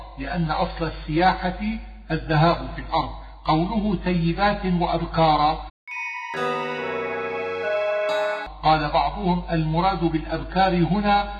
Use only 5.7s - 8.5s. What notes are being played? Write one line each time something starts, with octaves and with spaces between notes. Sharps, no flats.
A#5 B5 C#7 D#7
D#2 B3 G#6 E7
F#2 E5 G#5 C#6 F#6
G#3 F#6 E7
D4